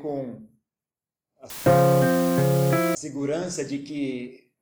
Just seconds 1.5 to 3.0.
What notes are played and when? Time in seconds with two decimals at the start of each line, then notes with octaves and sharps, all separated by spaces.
1.66 C#3 F3
2.02 C4
2.38 C#3
2.73 E4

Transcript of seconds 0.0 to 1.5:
com a